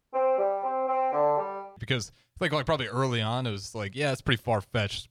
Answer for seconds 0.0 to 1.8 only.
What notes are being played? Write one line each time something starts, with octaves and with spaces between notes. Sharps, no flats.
C4
G3
C4
C4
D3
G3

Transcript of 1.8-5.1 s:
because I think like probably early on it was like yeah it's pretty far fetched,